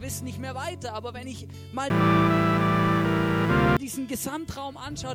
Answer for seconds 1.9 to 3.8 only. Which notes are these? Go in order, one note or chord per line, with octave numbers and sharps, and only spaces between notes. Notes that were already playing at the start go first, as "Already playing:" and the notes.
Already playing: A2 E3 G3
D5
E5
D5
A#4
D2 C3 G3 A#3 F4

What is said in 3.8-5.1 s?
diesen Gesamtraum anschaue,